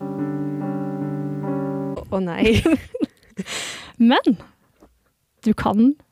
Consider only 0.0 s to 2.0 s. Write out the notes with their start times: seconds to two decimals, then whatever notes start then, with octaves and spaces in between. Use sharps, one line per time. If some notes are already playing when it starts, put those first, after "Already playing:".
Already playing: D3 G3 C#4
0.18 D3
0.61 G3 C#4
1.01 D3
1.43 G3 C#4